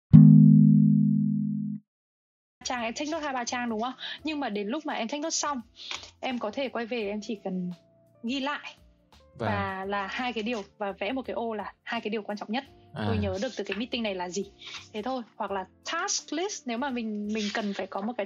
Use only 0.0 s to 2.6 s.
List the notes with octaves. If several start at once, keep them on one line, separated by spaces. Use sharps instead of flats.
D#3 G#3 B3